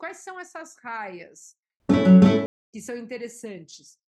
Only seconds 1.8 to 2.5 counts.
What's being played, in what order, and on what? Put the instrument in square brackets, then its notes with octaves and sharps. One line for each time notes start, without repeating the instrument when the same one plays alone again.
[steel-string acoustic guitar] A3 E4 [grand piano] C#4
[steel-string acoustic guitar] F#3
A3 E4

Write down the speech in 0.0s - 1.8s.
Quais são essas raias